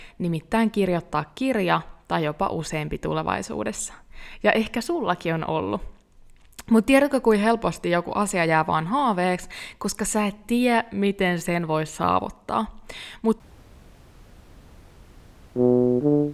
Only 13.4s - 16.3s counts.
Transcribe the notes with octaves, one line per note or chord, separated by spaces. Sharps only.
B2
D3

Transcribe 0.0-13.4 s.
nimittäin kirjoittaa kirja tai jopa useampi tulevaisuudessa. Ja ehkä sullakin on ollut. Mutta tiedätkö, kuin helposti joku asia jää vaan haaveeksi, koska sä et tiedä, miten sen voi saavuttaa. Mutta